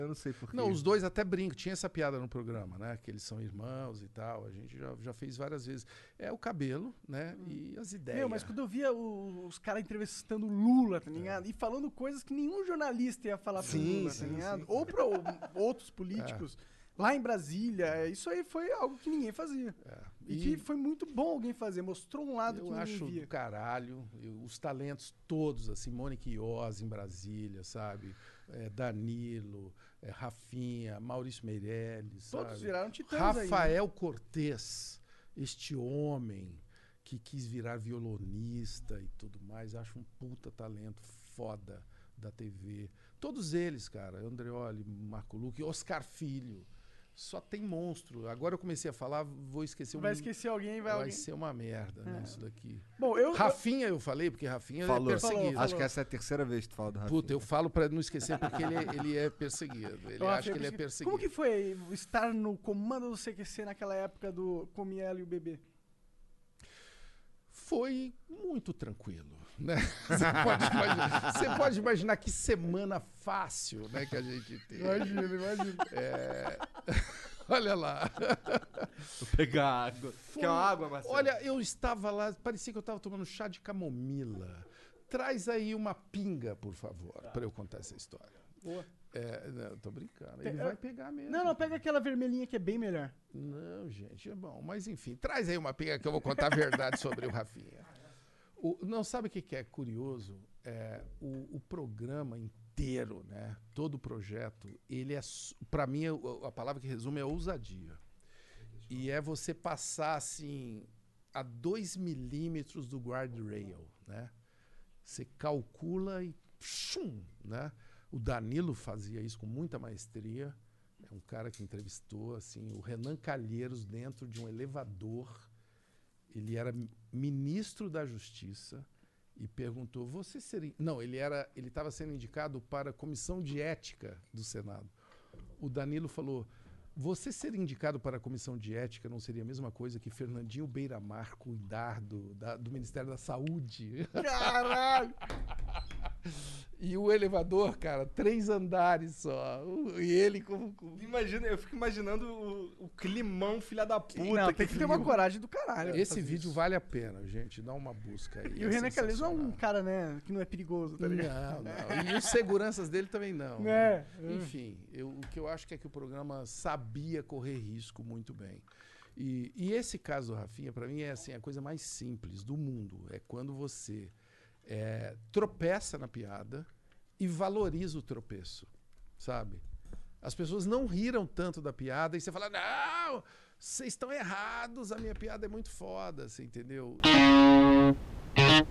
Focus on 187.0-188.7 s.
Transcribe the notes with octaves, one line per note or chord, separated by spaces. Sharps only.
D#3
C#3
C#3
D#3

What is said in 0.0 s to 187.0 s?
Eu não sei porquê. Não, os dois até brincam. Tinha essa piada no programa, né? Que eles são irmãos e tal. A gente já, já fez várias vezes. É o cabelo, né? E as ideias. Meu, mas quando eu via o- os caras entrevistando o Lula, tá ligado? E falando coisas que nenhum jornalista ia falar pro Sim, Lula, sim, tá ligado? sim. Ou pra o- outros políticos. Lá em Brasília, isso aí foi algo que ninguém fazia. E, E- que foi muito bom alguém fazer, mostrou um lado que Eu ninguém acho via. do caralho. Eu- os talentos todos, assim, Mônica Iose em Brasília, sabe? É, Danilo, é, Rafinha, Maurício Meirelles. Todos sabe? viraram titãs aí, né? Rafael Cortez, este homem que quis virar violonista e tudo mais. Acho um puta talento foda da TV. Todos eles, cara. Andreoli, Marco Luque, Oscar Filho. Só tem monstro. Agora eu comecei a falar, vou esquecer Vai um. esquecer alguém, vai, Vai alguém. ser uma merda, né? Isso daqui. Bom, eu. Rafinha eu falei, porque Rafinha Falou. é perseguido. Falou, Acho que essa é a terceira vez que tu fala do Rafinha. Puta, eu falo pra não esquecer porque ele, ele é perseguido. Ele eu acha que ele é perseguido. Como que foi estar no comando do CQC naquela época do Comiela e o Bebê? Foi muito tranquilo, né? Você pode, imaginar, você pode imaginar que semana fácil, né, que a gente teve. Imagina, imagina. É, Olha lá. Vou pegar água. Quer uma água, Marcelo? Olha, eu estava lá, parecia que eu estava tomando chá de camomila. Traz aí uma pinga, por favor, para eu contar essa história. Boa. É, não, tô brincando. Ele Pe- vai pegar mesmo. Não, não, pega aquela vermelhinha que é bem melhor. Não, gente, é bom. Mas enfim, traz aí uma pinga que eu vou contar a verdade sobre o Rafinha. O- não sabe o que, que é curioso? É, o, o programa inteiro, né? Todo o projeto, ele é. Para mim, a, a palavra que resume é ousadia. E é você passar assim a 2 milímetros do guardrail, né? Você calcula e chum, né? O Danilo fazia isso com muita maestria. É um cara que entrevistou assim o Renan Calheiros dentro de um elevador. Ele era mi- ministro da Justiça e perguntou: "Você seria?" Não, ele era, ele estava sendo indicado para a comissão de ética do Senado. O Danilo falou: "Você ser indicado para a comissão de ética não seria a mesma coisa que Fernandinho Beiramar cuidar do, da- do Ministério da Saúde?" Caralho! E o elevador, cara, três andares só. O- E ele com. com- Imagina, eu fico imaginando o, o climão, filha da puta. não, tem que ter uma coragem do caralho. Esse vídeo isso. vale a pena, gente. Dá uma busca aí. E o é Renan Calheiros não é um cara, né, que não é perigoso, tá ligado? Não, não. E os seguranças dele também não. É, né? Enfim, eu- o que eu acho que é que o programa sabia correr risco muito bem. E, e esse caso do Rafinha, para mim, é assim, a coisa mais simples do mundo. É quando você é, tropeça na piada e valoriza o tropeço, sabe? As pessoas não riram tanto da piada e você fala, não, vocês estão errados, a minha piada é muito foda, você entendeu?